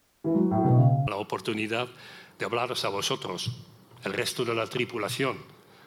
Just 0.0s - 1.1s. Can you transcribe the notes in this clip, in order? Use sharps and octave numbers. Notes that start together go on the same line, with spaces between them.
E3
F#3
A2
B2
C#3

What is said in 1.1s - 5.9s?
la oportunidad de hablaros a vosotros, el resto de la tripulación,